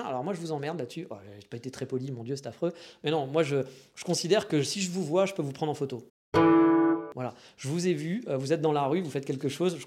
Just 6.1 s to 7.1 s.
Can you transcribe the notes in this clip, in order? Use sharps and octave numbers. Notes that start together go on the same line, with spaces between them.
D3 E3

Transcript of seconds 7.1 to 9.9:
Voilà. Je vous ai vu, euh, vous êtes dans la rue, vous faites quelque chose, je